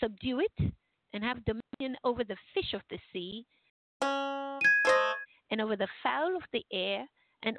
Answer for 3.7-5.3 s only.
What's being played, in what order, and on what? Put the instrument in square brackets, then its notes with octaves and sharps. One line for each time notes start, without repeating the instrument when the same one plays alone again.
[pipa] C#4
[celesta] G#6 D#7
[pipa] A3 C5 D#5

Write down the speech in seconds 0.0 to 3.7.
subdue it, and have dominion over the fish of the sea,